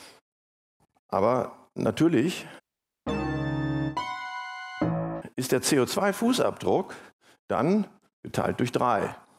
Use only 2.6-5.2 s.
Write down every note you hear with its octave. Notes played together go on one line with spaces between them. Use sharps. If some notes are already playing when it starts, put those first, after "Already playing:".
C#2 D#3 A5
F#5 B5 C6
A1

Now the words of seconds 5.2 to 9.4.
ist der CO2-Fußabdruck dann geteilt durch drei.